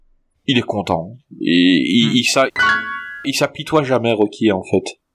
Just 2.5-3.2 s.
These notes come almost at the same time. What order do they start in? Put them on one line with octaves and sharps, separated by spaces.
B6 F#6 C#6 F6 G#6